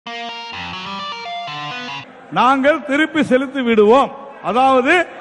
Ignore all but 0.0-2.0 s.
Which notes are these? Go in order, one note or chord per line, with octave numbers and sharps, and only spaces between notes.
A#3
A#4
F2
F#3
G3
D5
A#4
F5
D3
B3
C#3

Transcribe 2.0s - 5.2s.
நாங்கள் திருப்பி செலுத்தி விடுவோம். அதாவது